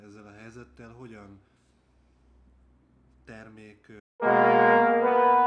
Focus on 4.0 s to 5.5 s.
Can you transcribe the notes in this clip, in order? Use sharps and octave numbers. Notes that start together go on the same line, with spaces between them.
B2 G#3 A#3 B3 A#4
B3 B4